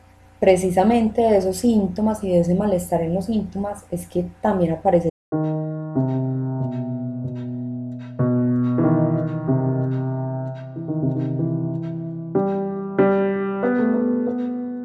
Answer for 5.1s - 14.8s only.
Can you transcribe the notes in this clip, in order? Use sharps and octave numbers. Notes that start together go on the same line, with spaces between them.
D#3
C3
B2
B2
B2
E3
D#3
C3
E3
D#3
C3
D#3
E3
G3
G3
B3
A3
B3
B3